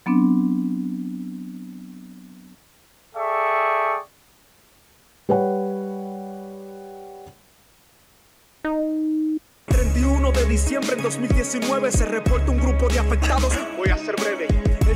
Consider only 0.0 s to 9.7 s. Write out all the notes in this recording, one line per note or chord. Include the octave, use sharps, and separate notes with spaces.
F#3 B3 C4 D4
G#4 A4 D5 E5 G5 C#6
G3 B4 C#5 F#5
D#4